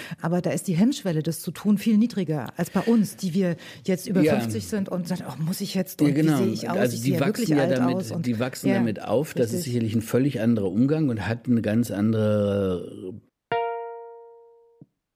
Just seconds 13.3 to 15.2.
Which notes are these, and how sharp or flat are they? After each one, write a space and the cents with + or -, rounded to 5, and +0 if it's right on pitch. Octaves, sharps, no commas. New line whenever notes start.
A#4 +0 F5 -5